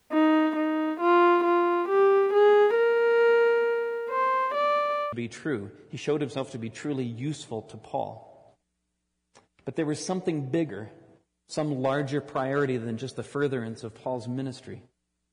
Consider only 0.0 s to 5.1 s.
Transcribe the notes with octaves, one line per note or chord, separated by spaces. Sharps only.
D#4
D#4
F4
F4
G4
G#4
A#4
C5
D5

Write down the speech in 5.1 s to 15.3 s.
be true. He showed himself to be truly useful to Paul. But there was something bigger, some larger priority than just the furtherance of Paul's ministry.